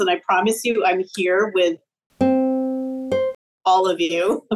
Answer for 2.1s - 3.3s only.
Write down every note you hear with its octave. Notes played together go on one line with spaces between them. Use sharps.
C4
C5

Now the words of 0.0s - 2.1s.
And I promise you, I'm here with